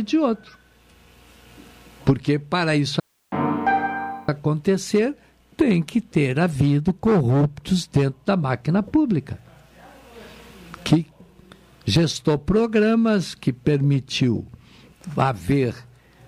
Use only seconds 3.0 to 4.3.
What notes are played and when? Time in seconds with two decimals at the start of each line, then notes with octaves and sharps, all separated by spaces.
3.32 F#2 D3 A#3
3.67 G5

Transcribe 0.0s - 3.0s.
e de outro. Porque para isso